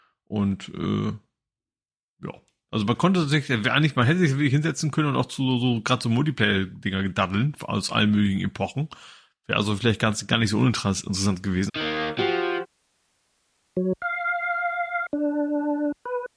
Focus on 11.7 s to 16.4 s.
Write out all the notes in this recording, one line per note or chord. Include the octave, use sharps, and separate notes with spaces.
D#3 A#3
F3 F#4 G4 C5
F#3
F5
D4
B4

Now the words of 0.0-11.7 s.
und äh. Also man konnte sich, eigentlich, man hätte sich wirklich hinsetzen können und auch zu so, gerade so Multiplayer-Dinger gedaddeln aus allen möglichen Epochen. Wäre also vielleicht ganz, gar nicht so uninteressant gewesen.